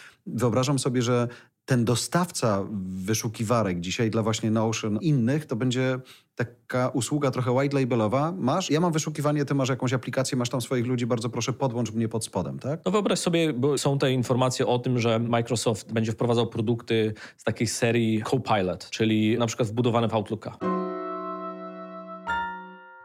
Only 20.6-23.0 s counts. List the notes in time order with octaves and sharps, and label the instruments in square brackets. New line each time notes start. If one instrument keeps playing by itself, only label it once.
[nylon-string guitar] F#3 D#4 F4 [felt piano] F#4 C5 C6 [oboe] E5
[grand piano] A#5 F6 A6